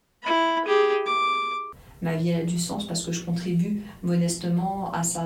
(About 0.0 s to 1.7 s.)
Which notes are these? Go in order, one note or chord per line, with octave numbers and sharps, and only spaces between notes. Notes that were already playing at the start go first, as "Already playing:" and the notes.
E4 B5
G4 G#4
D6